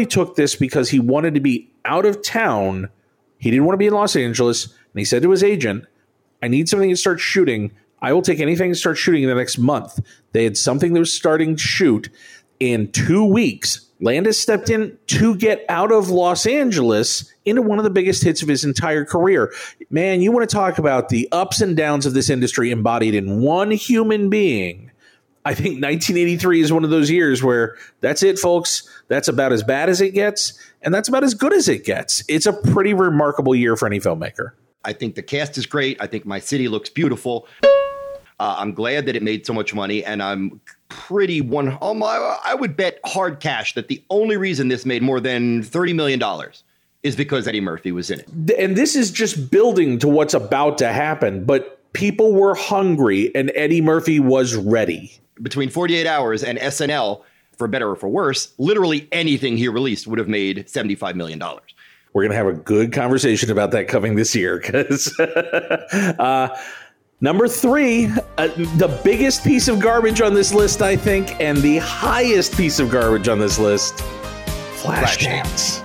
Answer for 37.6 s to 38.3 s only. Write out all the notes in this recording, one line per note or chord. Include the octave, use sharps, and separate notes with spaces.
C#5